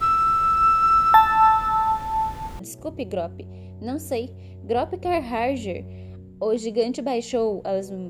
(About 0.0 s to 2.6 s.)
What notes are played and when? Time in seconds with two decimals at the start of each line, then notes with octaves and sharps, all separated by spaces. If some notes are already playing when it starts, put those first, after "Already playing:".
0.01 E6
1.14 A5